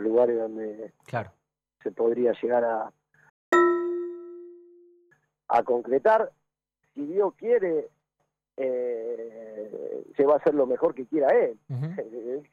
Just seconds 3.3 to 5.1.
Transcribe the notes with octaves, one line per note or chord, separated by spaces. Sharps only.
F4 E5 E6